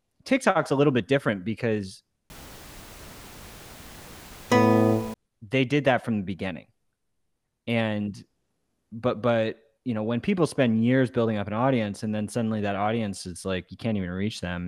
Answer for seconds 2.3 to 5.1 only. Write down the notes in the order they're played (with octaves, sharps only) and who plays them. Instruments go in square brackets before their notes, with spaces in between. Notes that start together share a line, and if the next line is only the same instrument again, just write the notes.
[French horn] A2 [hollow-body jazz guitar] B3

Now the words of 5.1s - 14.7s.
they did that from the beginning, and but but you know when people spend years building up an audience and then suddenly that audience is like you can't even reach them.